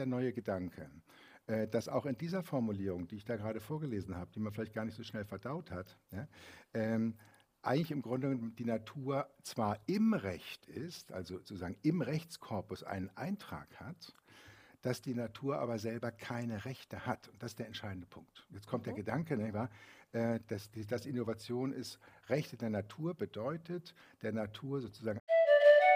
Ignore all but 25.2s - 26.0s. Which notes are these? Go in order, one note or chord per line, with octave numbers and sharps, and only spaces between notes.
E5
D5
E5
D5
F#5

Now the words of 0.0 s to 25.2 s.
der neue Gedanke, äh, dass auch in dieser Formulierung, die ich da gerade vorgelesen habe, die man vielleicht gar nicht so schnell verdaut hat, ja, ähm, eigentlich im Grunde die Natur zwar im Recht ist, also sozusagen im Rechtskorpus einen Eintrag hat, dass die Natur aber selber keine Rechte hat. Und das ist der entscheidende Punkt. Jetzt kommt mhm. der Gedanke, ne, äh, dass, dass Innovation ist, Rechte der Natur bedeutet, der Natur sozusagen